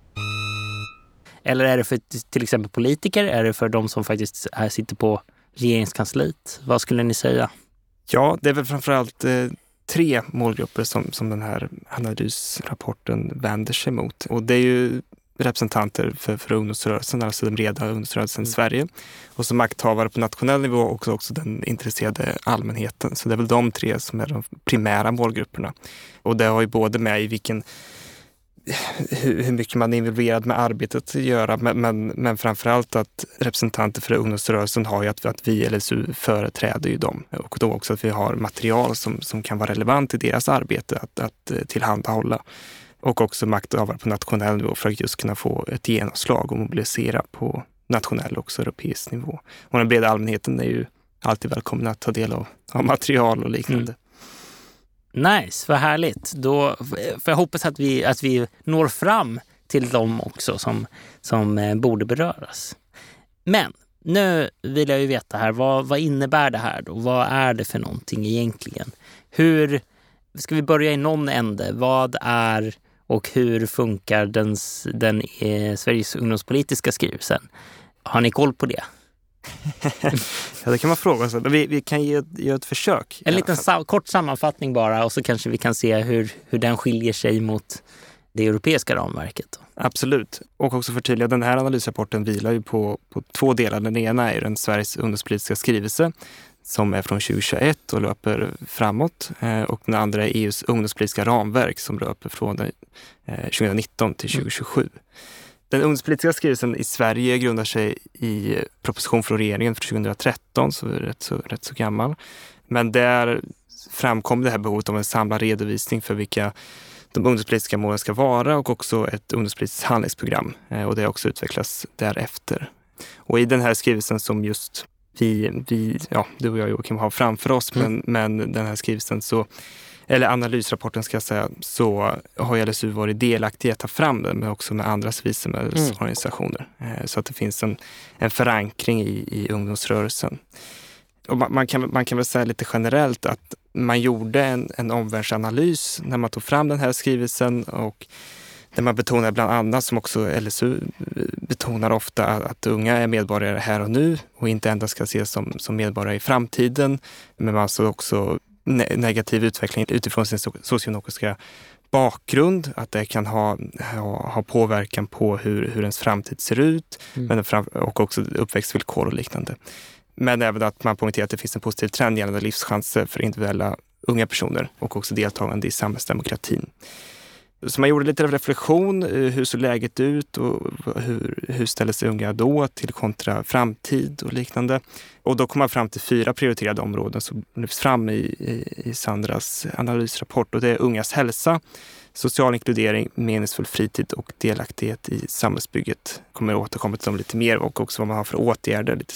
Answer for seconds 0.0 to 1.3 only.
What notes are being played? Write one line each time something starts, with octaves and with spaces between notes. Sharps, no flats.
G#2 D#6 E6